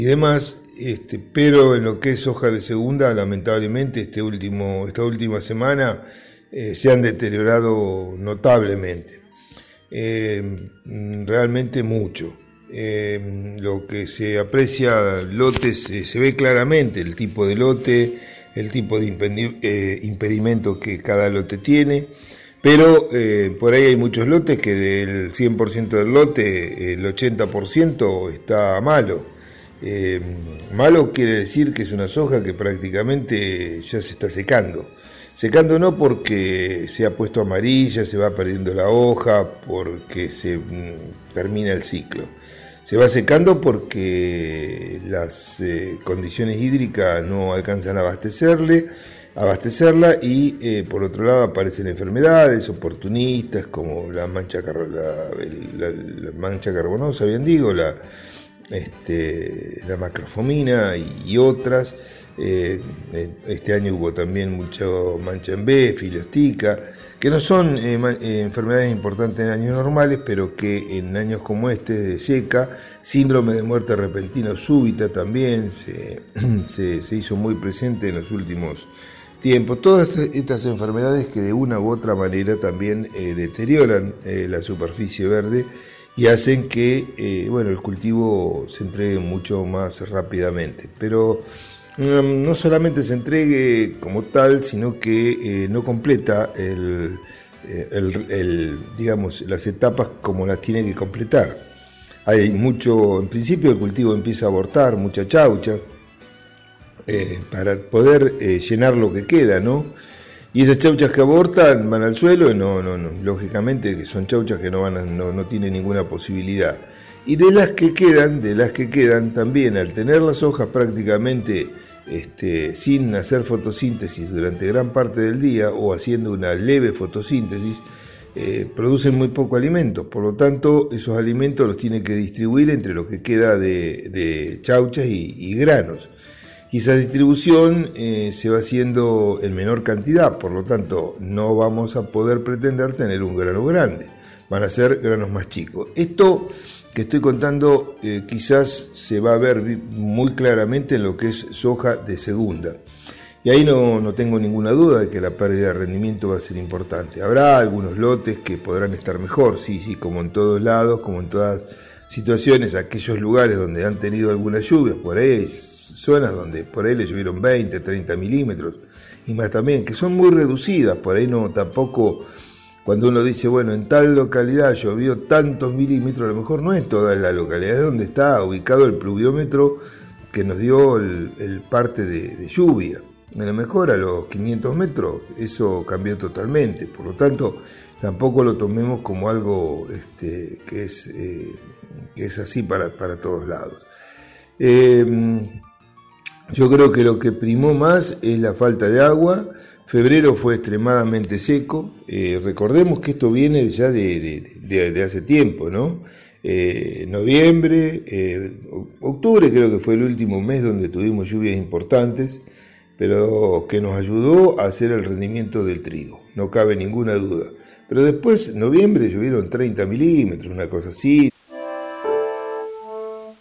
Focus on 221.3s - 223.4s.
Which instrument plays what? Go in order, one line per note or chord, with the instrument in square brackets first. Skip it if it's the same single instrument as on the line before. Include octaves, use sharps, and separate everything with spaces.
[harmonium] C4 E4 D5
[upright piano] A4
[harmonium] A3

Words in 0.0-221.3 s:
demás, este, pero en lo que es hoja de segunda, lamentablemente este último, esta última semana se han deteriorado notablemente, realmente mucho. Eh, lo que se aprecia lotes, eh, se ve claramente el tipo de lote, el tipo de eh, impedimento que cada lote tiene, pero por ahí hay muchos lotes que del 100% del lote, el 80% está malo. malo quiere decir que es una soja que prácticamente ya se está secando. Secando no porque se ha puesto amarilla, se va perdiendo la hoja, porque se mm, termina el ciclo. Se va secando porque las eh, condiciones hídricas no alcanzan a abastecerle, abastecerla y eh, por otro lado aparecen enfermedades oportunistas como la mancha, la, mancha carbonosa, bien digo, la, este, la macrofomina y otras. Eh, este año hubo también mucho mancha en B, filiostica, que no son eh, eh, enfermedades importantes en años normales, pero que en años como este de seca, síndrome de muerte repentina súbita también se, se, hizo muy presente en los últimos tiempos. Todas estas enfermedades que de una u otra manera también deterioran la superficie verde y hacen que bueno, el cultivo se entregue mucho más rápidamente. Pero no solamente se entregue como tal, sino que eh, no completa eh, el, digamos, las etapas como las tiene que completar. Hay mucho, en principio el cultivo empieza a abortar, mucha chaucha, eh, para poder llenar lo que queda, ¿no? Y esas chauchas que abortan van al suelo, no, no, no, lógicamente que son chauchas que no, van no, no tienen ninguna posibilidad. Y de las que quedan, de las que quedan también, al tener las hojas prácticamente este, sin hacer fotosíntesis durante gran parte del día o haciendo una leve fotosíntesis, eh, producen muy poco alimento. Por lo tanto, esos alimentos los tiene que distribuir entre lo que queda de, chauchas y, granos. Y esa distribución eh, se va haciendo en menor cantidad, por lo tanto, no vamos a poder pretender tener un grano grande. Van a ser granos más chicos. Esto que estoy contando eh, quizás se va a ver muy claramente en lo que es soja de segunda. Y ahí no, no, tengo ninguna duda de que la pérdida de rendimiento va a ser importante. Habrá algunos lotes que podrán estar mejor, sí, sí, como en todos lados, como en todas situaciones, aquellos lugares donde han tenido algunas lluvias, por ahí zonas donde por ahí le llovieron 20, 30 milímetros, y más también, que son muy reducidas, por ahí no tampoco cuando uno dice, bueno, en tal localidad llovió tantos milímetros, a lo mejor no es toda la localidad, es donde está ubicado el pluviómetro que nos dio el, parte de, lluvia. A lo mejor a los 500 metros eso cambió totalmente, por lo tanto tampoco lo tomemos como algo este, que, es, eh, que es así para, para todos lados. Eh, yo creo que lo que primó más es la falta de agua, Febrero fue extremadamente seco. Eh, recordemos que esto viene ya de, hace tiempo, ¿no? Eh, noviembre, eh, octubre creo que fue el último mes donde tuvimos lluvias importantes, pero que nos ayudó a hacer el rendimiento del trigo, no cabe ninguna duda. Pero después, noviembre llovieron 30 milímetros, una cosa así,